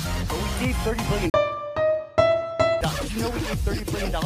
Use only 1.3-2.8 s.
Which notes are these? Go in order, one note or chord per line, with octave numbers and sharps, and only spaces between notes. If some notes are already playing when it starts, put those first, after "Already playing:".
D5
D#5
E5
E5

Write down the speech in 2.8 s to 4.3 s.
Did you know we gave $30 billion